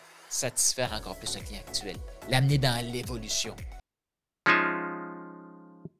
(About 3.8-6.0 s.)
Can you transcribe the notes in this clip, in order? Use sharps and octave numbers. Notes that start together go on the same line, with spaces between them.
F3 G#3 C#4 D#4 F4 E5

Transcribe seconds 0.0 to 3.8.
Satisfaire encore plus un client actuel. L'amener dans l'évolution.